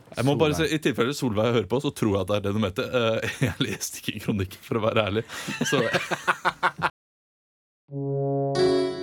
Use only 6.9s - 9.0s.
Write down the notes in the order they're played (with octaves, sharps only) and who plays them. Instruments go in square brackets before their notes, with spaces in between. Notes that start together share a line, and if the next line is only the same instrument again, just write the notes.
[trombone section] C#3
[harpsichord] E4 F#4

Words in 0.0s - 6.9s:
jeg må bare si, I tilfelle Solveig hører på, så tror jeg at det er det du heter. Eh, jeg leste ikke kronikken, for å være ærlig. Så